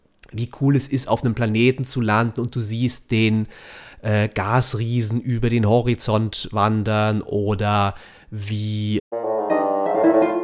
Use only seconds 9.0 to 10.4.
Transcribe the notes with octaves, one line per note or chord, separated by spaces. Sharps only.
A#2
A2
G#2
G2 D#4 D#5
G#2 E5
A2 F5
A#2 E4 E5
A2
F4 F5